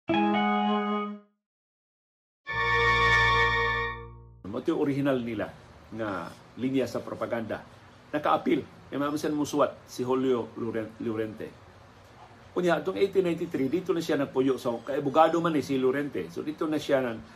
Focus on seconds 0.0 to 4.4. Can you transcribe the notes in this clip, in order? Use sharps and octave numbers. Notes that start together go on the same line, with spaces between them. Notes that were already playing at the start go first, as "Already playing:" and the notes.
G#3 E4 G#5
G#4 F#5
A#1 A#4 C#6 D6 A6 A#6